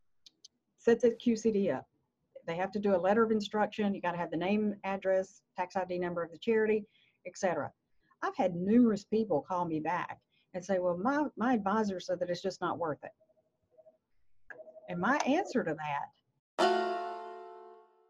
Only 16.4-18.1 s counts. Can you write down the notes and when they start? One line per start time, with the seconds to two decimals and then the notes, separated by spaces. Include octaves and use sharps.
16.59 D#3 A3 F4 F#4 F5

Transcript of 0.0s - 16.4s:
set the QCD up. They have to do a letter of instruction. You got to have the name, address, tax ID number of the charity, etc. I've had numerous people call me back and say, well, my, my advisor said that it's just not worth it. And my answer to that